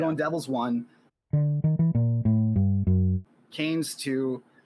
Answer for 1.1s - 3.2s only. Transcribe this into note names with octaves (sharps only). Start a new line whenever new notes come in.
D3
D#3
E3
A#2
A2
G2
F#2